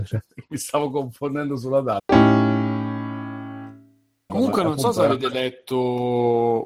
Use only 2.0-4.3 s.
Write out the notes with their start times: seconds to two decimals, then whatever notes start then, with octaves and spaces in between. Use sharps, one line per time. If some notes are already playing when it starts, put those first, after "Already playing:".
2.09 A2 C#4 D#4 G4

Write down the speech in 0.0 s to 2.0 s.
sì. mi stavo confondendo sulla data.